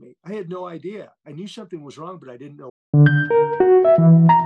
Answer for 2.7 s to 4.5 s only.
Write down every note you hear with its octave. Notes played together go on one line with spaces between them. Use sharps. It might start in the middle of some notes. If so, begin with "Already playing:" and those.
D3
G6
A#4
F#4
E5
E3
A#5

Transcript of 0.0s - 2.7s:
me. I had no idea. I knew something was wrong, but I didn't know